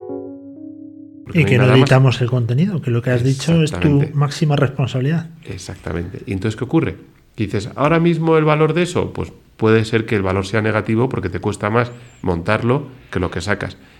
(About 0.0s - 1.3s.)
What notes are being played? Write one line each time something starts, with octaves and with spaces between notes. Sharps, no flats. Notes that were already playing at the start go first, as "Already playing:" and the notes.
Already playing: F#4 G#4 B4
C#4
D#4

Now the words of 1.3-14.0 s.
Y que no más. editamos el contenido, que lo que has dicho es tu máxima responsabilidad. Exactamente. ¿Y entonces qué ocurre? Que dices, ahora mismo el valor de eso, pues puede ser que el valor sea negativo porque te cuesta más montarlo que lo que sacas.